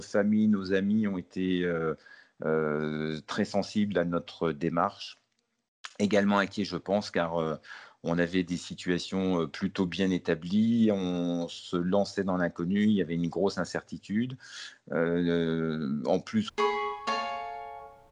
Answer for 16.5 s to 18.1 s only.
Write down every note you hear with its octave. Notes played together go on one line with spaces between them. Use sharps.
G#4 B5 C#6
A4 C#5 F5 G#5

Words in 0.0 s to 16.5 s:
famille, nos amis ont été très sensibles à notre démarche également inquiet, je pense, car euh, on avait des situations euh, plutôt bien établies, on se lançait dans l'inconnu, il y avait une grosse incertitude. Euh, en plus,